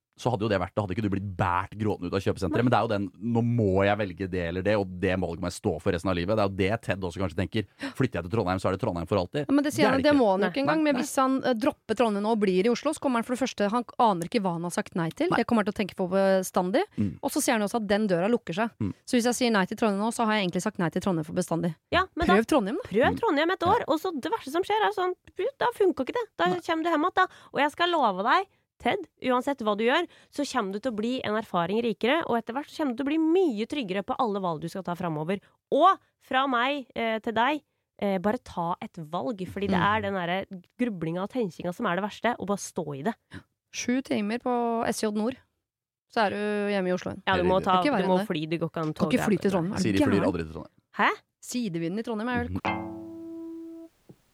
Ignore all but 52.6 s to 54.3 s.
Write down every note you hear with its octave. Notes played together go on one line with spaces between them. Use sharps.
F#2 A2 E4 C5